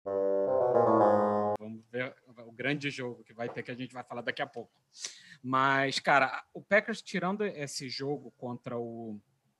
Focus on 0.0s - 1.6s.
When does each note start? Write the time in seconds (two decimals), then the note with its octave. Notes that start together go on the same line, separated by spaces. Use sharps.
0.07 G2
0.47 C3
0.60 B2
0.74 A#2
0.86 A2
1.00 G#2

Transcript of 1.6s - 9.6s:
Vamos ver o grande jogo que vai ter, que a gente vai falar daqui a pouco. Mas, cara, o Packers tirando esse jogo contra o,